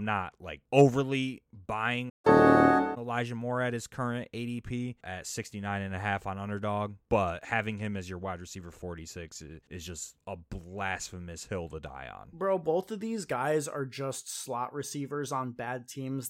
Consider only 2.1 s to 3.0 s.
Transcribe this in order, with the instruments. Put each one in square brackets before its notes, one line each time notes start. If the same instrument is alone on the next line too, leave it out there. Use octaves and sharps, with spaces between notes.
[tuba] D#1 [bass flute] C#4 [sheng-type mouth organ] F#4 C#5 D#5 [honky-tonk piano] A4